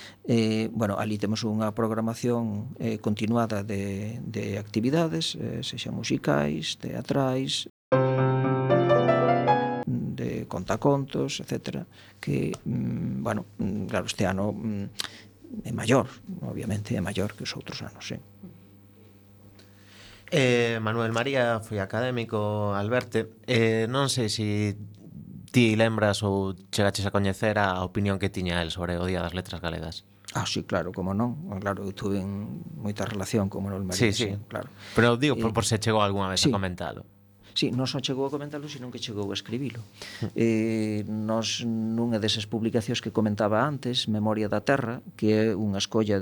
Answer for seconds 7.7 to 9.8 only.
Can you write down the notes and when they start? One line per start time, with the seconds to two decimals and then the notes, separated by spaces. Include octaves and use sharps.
7.92 C3 C5
8.18 C3
8.44 C3
8.69 F3 D5
8.89 D5
8.95 B3
9.08 E5
9.21 B3
9.28 F5
9.47 B3 G#5